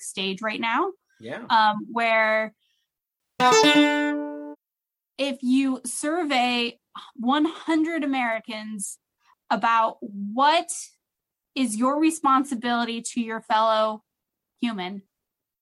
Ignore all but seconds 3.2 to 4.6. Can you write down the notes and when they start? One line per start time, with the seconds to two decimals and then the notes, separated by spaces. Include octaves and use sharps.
3.40 B3
3.52 A4
3.63 D4
3.75 D4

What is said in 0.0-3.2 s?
stage right now yeah um, where